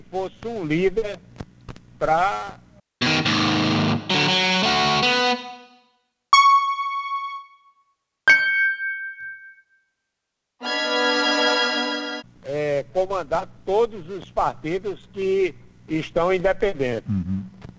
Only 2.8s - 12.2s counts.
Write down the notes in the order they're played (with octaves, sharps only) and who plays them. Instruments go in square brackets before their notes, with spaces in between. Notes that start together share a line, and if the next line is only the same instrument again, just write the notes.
[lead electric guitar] B2 D#3
D#2 G#2
D3 F#3
F#3
A3 F#4
B3
[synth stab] C#6
[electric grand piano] G6 C#7
[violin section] B3 D4 D#5 F6 G#6 B6